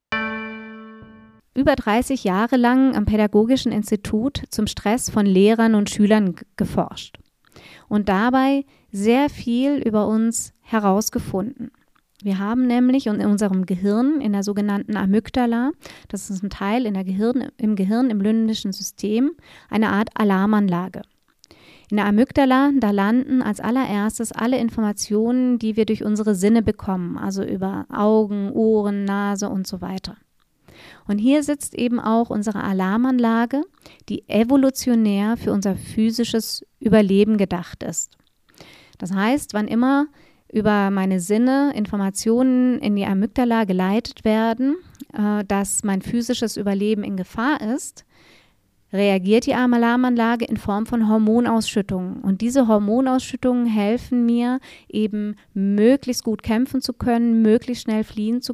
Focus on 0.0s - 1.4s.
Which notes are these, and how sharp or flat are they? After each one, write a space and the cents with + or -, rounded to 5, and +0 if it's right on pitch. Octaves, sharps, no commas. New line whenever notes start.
A3 +0 D5 +0